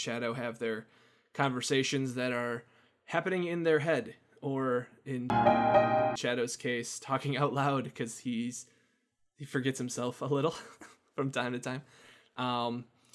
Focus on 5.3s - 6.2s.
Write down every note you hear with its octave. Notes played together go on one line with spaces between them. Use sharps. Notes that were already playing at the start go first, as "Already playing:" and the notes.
Already playing: C2 A#2 G3 F5 G#5
D#5 G5
D#5 G5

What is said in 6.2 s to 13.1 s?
shadow's case talking out loud because he's he forgets himself a little from time to time. Um,